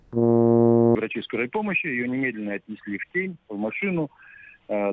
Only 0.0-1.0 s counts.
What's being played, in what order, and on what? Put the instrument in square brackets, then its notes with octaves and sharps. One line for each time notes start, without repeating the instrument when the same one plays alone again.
[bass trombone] A#2